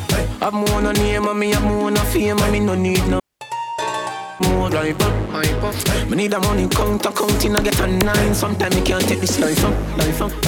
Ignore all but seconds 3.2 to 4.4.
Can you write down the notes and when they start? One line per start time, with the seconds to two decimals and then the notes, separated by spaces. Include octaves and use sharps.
3.41 A5
3.52 A#5
3.79 F#3 A3 D#4 A5
3.88 A#5
3.94 A5
4.07 G5